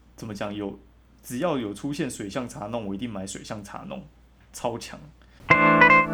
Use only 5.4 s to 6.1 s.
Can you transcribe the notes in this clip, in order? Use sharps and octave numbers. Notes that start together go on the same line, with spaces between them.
E3 A3 D4 C5
B4
C5